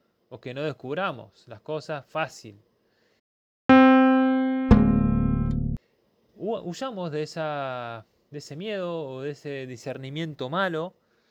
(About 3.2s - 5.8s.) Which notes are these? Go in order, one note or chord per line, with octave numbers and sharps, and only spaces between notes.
C4
D1 G#3 A#3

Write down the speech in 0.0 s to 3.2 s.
o que no descubramos las cosas fácil.